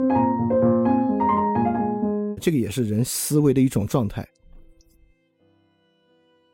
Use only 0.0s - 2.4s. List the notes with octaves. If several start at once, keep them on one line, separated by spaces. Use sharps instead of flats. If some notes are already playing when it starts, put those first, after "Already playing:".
Already playing: C4
G#5
A#2 A#5
A#2
C5
A#2
C4 G#5
G#3
A#5
G#3 C6
A#5
A#2 G#5
F5
G#3 G#5
G#3